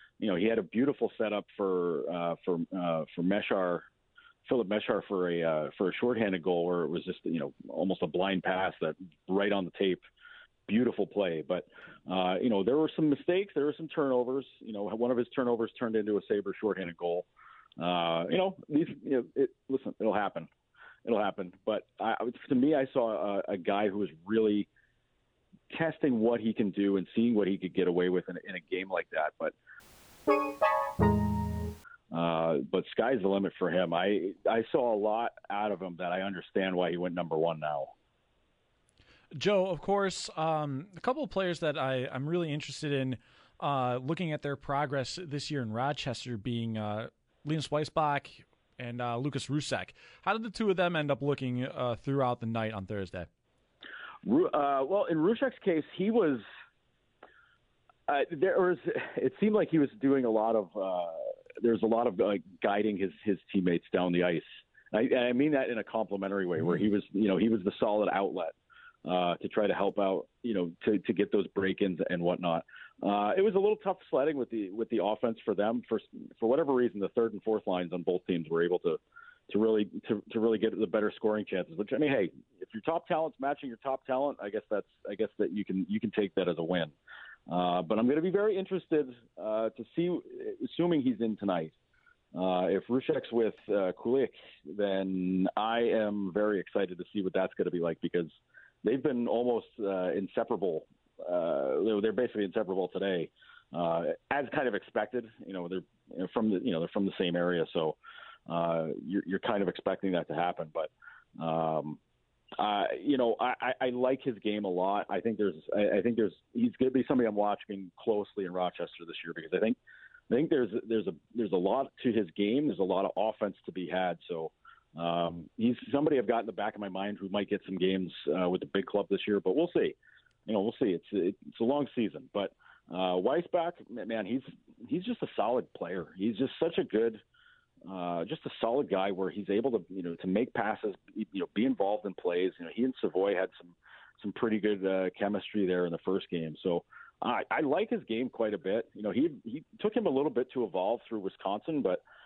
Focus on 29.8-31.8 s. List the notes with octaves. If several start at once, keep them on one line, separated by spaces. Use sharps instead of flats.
D4 G#4 A4 C#5 C#6 D#7
C#5 D#5 G#5 A5 B5 C#6
E2 A2 G#3 A#5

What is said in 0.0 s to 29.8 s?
you know, he had a beautiful setup for uh, for uh, for Mesar Filip Mesar for a uh, for a shorthanded goal where it was just you know almost a blind pass that right on the tape. Beautiful play, but uh, you know there were some mistakes. There were some turnovers. You know, one of his turnovers turned into a Sabre shorthanded goal. Uh, you know, these. You know, it, listen, it'll happen it'll happen. But I, to me, I saw a, a guy who was really testing what he can do and seeing what he could get away with in, in a game like that. But